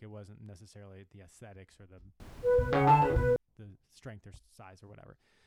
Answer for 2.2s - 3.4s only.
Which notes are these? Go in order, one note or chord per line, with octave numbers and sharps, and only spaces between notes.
B4
B2 B4
C#3 F#5
D3 A5
C#3 B4
A2
B2 B4